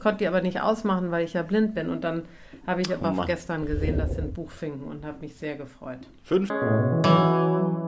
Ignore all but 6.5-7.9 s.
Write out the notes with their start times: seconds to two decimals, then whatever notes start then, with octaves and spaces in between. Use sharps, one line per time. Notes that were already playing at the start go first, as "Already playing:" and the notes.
Already playing: G#3 C#4
6.62 B2
6.66 A2
6.79 B2
6.92 E3
7.04 E3 F#3